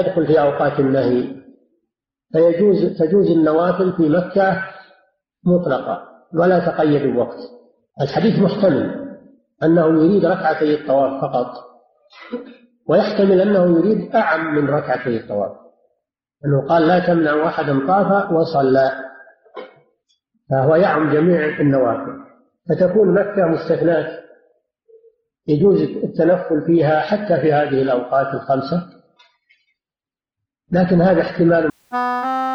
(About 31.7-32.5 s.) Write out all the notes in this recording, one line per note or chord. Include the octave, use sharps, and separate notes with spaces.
B3
C4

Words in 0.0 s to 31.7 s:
يدخل في أوقات النهي فيجوز تجوز النوافل في مكة مطلقة ولا تقيد الوقت. الحديث محتمل أنه يريد ركعتي الطواف فقط ويحتمل أنه يريد أعم من ركعتي الطواف. أنه قال لا تمنع أحدا طاف وصلى فهو يعم جميع النوافل. فتكون مكة مستثناة يجوز التنفل فيها حتى في هذه الأوقات الخمسة. لكن هذا احتمال